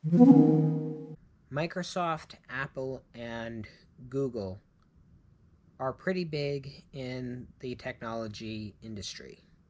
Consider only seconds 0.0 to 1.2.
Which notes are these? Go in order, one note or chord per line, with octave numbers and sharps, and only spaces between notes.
D#3
F3
B3
C#4
D#3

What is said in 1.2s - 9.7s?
Microsoft, Apple, and Google are pretty big in the technology industry,